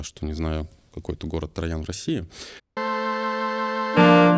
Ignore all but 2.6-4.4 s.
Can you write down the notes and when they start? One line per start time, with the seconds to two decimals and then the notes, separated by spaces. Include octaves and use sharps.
2.77 A3 C5
3.97 F3 A#3 D4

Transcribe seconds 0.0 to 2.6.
что, не знаю, какой-то город Троян в России.